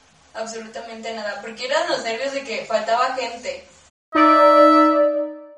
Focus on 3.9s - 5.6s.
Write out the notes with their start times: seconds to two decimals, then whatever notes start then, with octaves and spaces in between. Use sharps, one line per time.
4.15 D#4 D5 E5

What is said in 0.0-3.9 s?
Absolutamente nada. Porque eran los nervios de que faltaba gente.